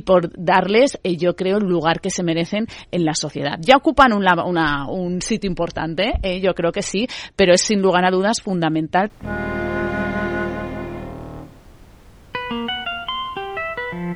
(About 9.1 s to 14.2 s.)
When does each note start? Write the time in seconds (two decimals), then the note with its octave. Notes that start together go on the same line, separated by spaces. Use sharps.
9.23 D#1 G3 G#3 C4 F4
12.35 B4
12.51 A#3
12.68 F#5
12.86 F5
13.08 C6
13.37 G4
13.57 E5
13.77 B4
13.92 F3